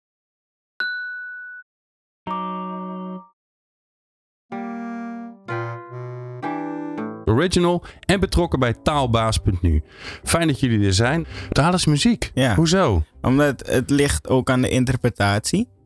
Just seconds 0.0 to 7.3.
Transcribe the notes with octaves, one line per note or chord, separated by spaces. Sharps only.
F#6
F#3 D#4 A#5 D6
G3 A#3
A#2 F4 B4 G5
B2
E3 D4 G4
A2